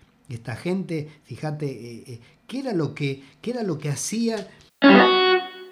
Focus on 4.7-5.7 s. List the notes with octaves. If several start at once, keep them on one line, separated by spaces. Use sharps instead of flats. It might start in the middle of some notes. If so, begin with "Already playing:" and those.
C#4
G3
B3
F#4